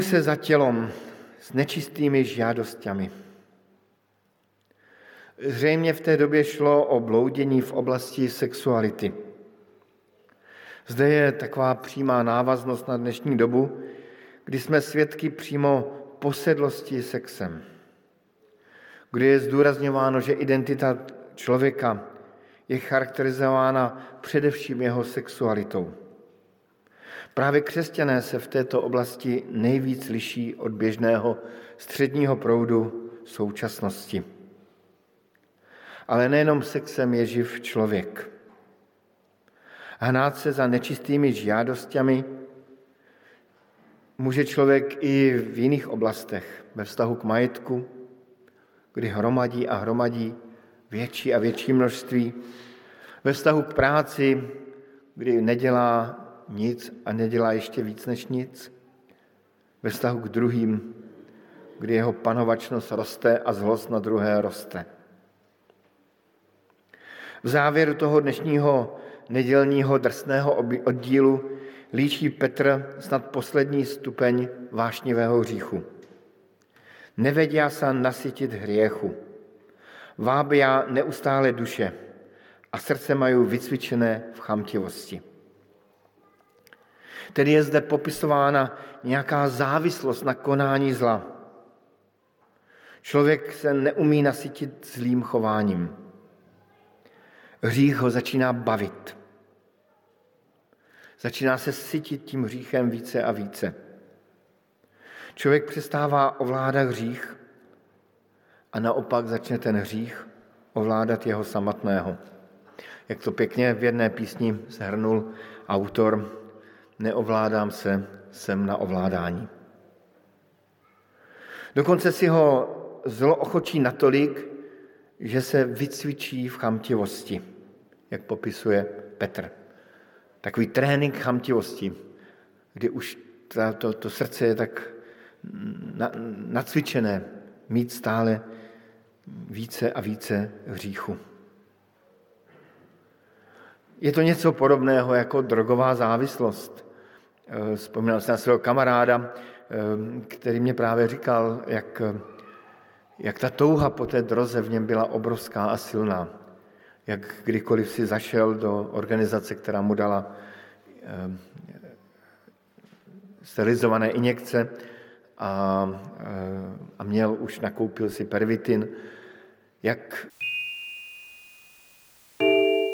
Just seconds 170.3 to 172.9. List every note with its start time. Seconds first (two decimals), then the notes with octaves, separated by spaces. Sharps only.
170.41 D#7 F7
172.40 D#4 G4 A4 E5 D7 F7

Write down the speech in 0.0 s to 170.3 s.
se za tělom s nečistými žádostmi. Zřejmě v té době šlo o bloudění v oblasti sexuality. Zde je taková přímá návaznost na dnešní dobu, kdy jsme svědky přímo posedlosti sexem, kdy je zdůrazňováno, že identita člověka je charakterizována především jeho sexualitou. Právě křesťané se v této oblasti nejvíc liší od běžného středního proudu současnosti. Ale nejenom sexem je živ člověk. Hnát se za nečistými žádostmi může člověk i v jiných oblastech, ve vztahu k majetku, kdy hromadí a hromadí větší a větší množství, ve vztahu k práci, kdy nedělá nic a nedělá ještě víc než nic, ve vztahu k druhým, kdy jeho panovačnost roste a zlost na druhé roste. V závěru toho dnešního nedělního drsného oddílu líčí Petr snad poslední stupeň vášnivého hříchu. Nevedia se nasytit hriechu. Vábia neustále duše a srdce mají vycvičené v chamtivosti. Tedy je zde popisována nějaká závislost na konání zla. Člověk se neumí nasytit zlým chováním. Hřích ho začíná bavit. Začíná se sytit tím hříchem více a více. Člověk přestává ovládat hřích a naopak začne ten hřích ovládat jeho samotného. Jak to pěkně v jedné písni zhrnul autor, neovládám se, jsem na ovládání. Dokonce si ho zlo ochočí natolik, že se vycvičí v chamtivosti, jak popisuje Petr. Takový trénink chamtivosti, kdy už to, to, to srdce je tak na, nacvičené mít stále více a více hříchu. Je to něco podobného jako drogová závislost. Eh, vzpomínal jsem na svého kamaráda, eh, který mě právě říkal, jak, jak ta touha po té droze v něm byla obrovská a silná. Jak kdykoliv si zašel do organizace, která mu dala eh, sterilizované injekce a, a měl už, nakoupil si pervitin, jak,